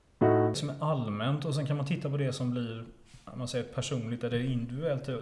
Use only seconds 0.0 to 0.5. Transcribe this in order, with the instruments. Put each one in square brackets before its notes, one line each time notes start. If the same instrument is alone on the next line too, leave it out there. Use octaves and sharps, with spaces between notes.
[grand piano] A2 A3 D#4 F#4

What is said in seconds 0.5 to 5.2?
som är allmänt och sen kan man titta på det som blir man säger personligt eller individuellt,